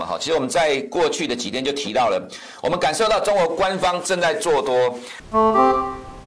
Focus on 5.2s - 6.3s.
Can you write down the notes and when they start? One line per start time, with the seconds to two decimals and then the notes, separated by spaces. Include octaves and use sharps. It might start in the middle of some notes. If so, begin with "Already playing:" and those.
5.33 A3
5.54 C4 G4